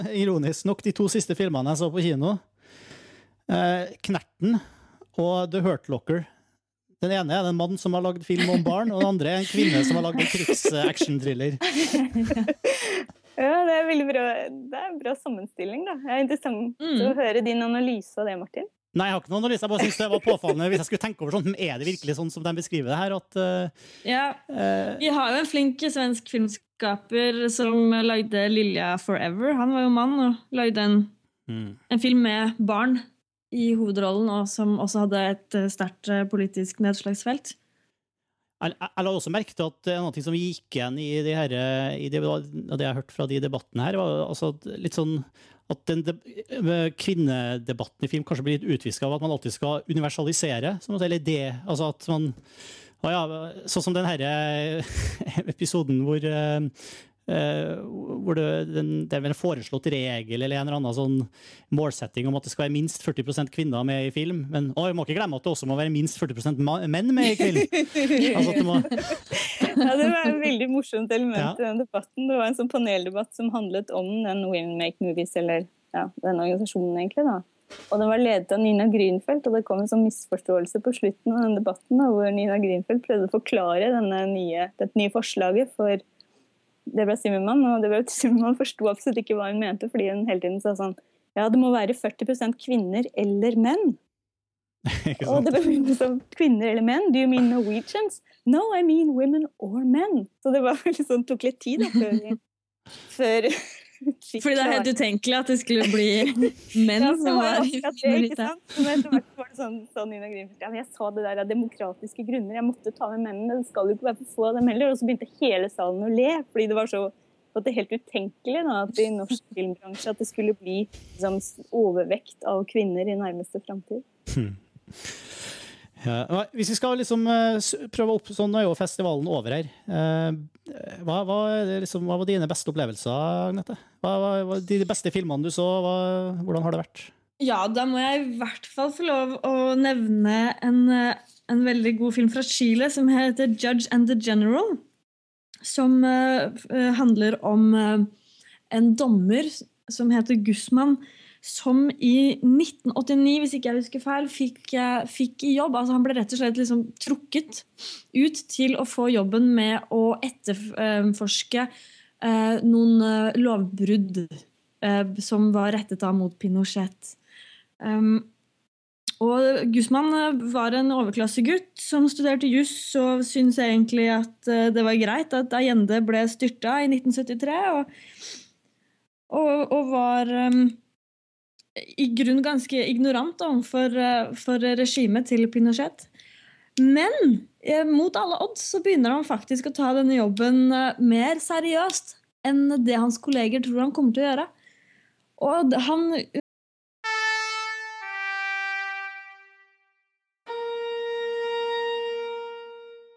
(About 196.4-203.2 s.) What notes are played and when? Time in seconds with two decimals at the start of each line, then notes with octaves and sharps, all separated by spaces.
197.05 A4
198.04 G4
200.46 A#4 A#5